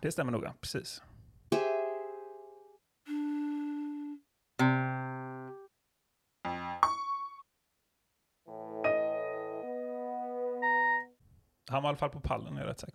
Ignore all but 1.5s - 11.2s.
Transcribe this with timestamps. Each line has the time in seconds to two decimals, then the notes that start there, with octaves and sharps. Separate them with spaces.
1.52 G4 G#4 C5 E5
3.07 D4
4.59 C3
6.45 F2
6.83 C#6
8.48 A2 E3
8.84 D#5 D#7
9.63 B3
10.62 A#5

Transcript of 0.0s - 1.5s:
Det stämmer nog, precis.